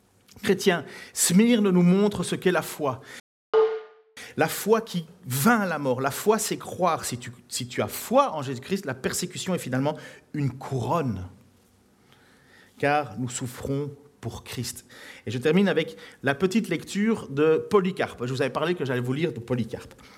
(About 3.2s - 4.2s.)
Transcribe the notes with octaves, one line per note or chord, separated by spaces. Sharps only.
A4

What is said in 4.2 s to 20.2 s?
La foi qui vainc la mort. La foi, c'est croire. Si tu, si tu as foi en Jésus-Christ, la persécution est finalement une couronne. Car nous souffrons pour Christ. Et je termine avec la petite lecture de Polycarpe. Je vous avais parlé que j'allais vous lire de Polycarpe.